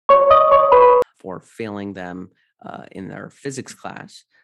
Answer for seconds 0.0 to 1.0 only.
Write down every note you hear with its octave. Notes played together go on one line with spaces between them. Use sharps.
C#5 C#6
D#5 D#6
C#5 C#6
B4 B5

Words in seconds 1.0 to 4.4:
for failing them uh, in their physics class.